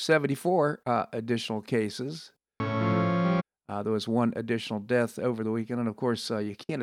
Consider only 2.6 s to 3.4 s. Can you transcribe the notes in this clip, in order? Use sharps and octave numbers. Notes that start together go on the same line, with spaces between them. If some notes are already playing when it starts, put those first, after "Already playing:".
Already playing: A2 C#4
F3
G3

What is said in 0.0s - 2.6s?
74 uh, additional cases.